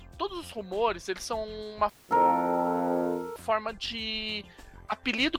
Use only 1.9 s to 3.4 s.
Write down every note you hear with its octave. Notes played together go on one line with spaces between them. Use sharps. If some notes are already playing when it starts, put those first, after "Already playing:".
F2 A4 A#4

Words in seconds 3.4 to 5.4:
forma de apelido